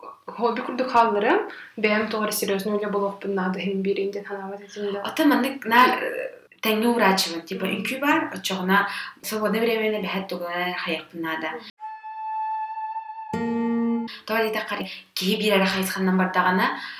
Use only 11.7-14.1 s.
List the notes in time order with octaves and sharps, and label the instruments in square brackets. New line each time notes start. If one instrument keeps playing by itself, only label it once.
[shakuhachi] A5
[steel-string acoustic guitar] A#3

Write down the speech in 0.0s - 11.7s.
хобби курдук халларым бэм тоғыр серьезно үле болохпын нады хим бир инден ханават этинде. Ата маннык урачымын, типа үnkүү бар, очоғна свободное времени бәхәт тугана хаяқпын нада.